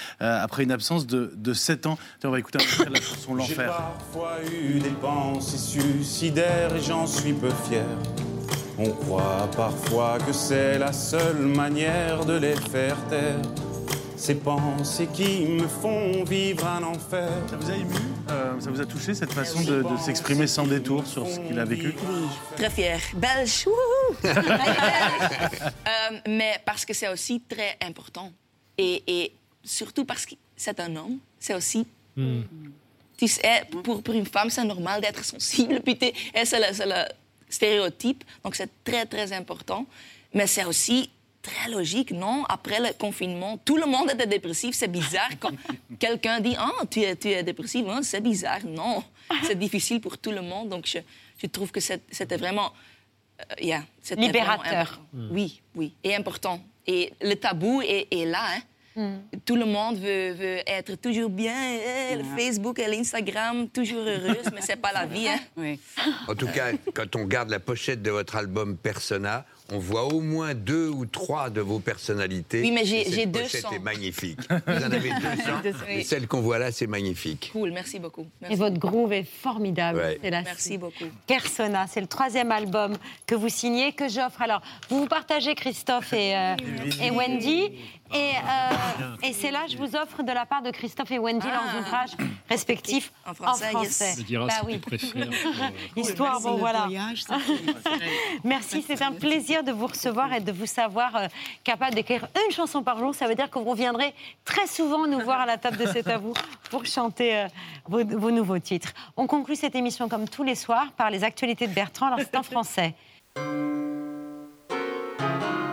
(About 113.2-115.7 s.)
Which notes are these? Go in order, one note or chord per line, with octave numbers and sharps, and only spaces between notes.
D3 C5
B3 C#4 F#4 A4 A#4 C5
C#3 F3 C#4 E4 G#4
F#3 G#3 D#4 F4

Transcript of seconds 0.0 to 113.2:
euh, après une absence de, de 7 ans. Tiens, on va écouter un extrait de la chanson J'ai L'Enfer. parfois eu des pensées suicidaires et j'en suis peu fier. On croit parfois que c'est la seule manière de les faire taire. Ces pensées qui me font vivre un enfer. Ça vous a ému Euh, Ça vous a touché cette façon de, de s'exprimer sans détour sur ce qu'il a vécu? Très fière. Belge, wouhou! Euh, mais parce que c'est aussi très important. Et, et surtout parce que c'est un homme, c'est aussi Hmm. tu sais, pour, pour une femme, c'est normal d'être sensible. Puis c'est le, c'est le stéréotype, donc c'est très, très important. Mais c'est aussi très logique, non? Après le confinement, tout le monde était dépressif. C'est bizarre quand quelqu'un dit Ah, tu es, tu es dépressif. Hein, C'est bizarre. Non, c'est difficile pour tout le monde. Donc je, je trouve que c'était vraiment. euh, yeah, c'était Libérateur. vraiment important. Oui, oui, et important. Et le tabou est, est là. Hein? Tout le monde veut, veut être toujours bien, eh, le Facebook et l'Instagram, toujours heureuse, mais c'est pas la vie. Hein? En tout cas, quand on regarde la pochette de votre album Persona, on voit au moins deux ou trois de vos personnalités. Oui, mais j'ai- Et cette j'ai pochette 200. est magnifique. Vous en avez 200, Oui. et celle qu'on voit là, c'est magnifique. Cool, merci beaucoup. Et votre groove est formidable. Ouais. Merci beaucoup. Persona, c'est le troisième album que vous signez, que j'offre. Alors, vous vous partagez Christophe et, euh, et Wendy. Et, euh, et c'est là, je vous offre de la part de Christophe et Wendy leurs ouvrages respectifs Ah. En français, yes. Dira Bah ce que oui. tu préfères. Histoire, bon voilà. voyage, Merci, c'est un plaisir de vous recevoir et de vous savoir euh, capable d'écrire une chanson par jour. Ça veut dire que vous reviendrez très souvent nous voir à la table de C'est à vous pour chanter euh, vos, vos nouveaux titres. On conclut cette émission comme tous les soirs par les actualités de Bertrand. Alors c'est en français.